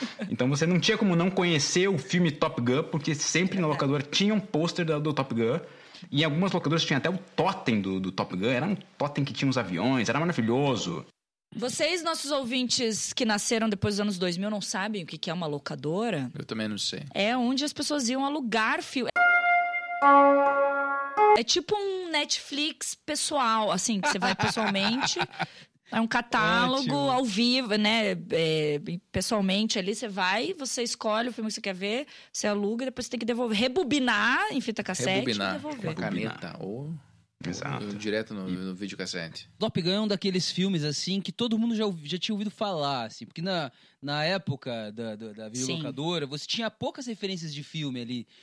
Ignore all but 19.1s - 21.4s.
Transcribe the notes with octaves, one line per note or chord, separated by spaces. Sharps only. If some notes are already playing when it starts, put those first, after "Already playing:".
F5
C#4
C#5
G#4